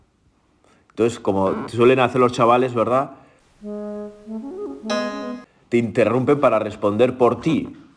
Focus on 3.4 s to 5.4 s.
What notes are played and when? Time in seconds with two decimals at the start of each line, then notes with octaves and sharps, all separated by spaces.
3.61 G#3
4.26 A3
4.42 C#4
4.51 F#4
4.58 G#4
4.66 C#4
4.82 A3
4.90 G#3 B3
5.11 C#4
5.23 B3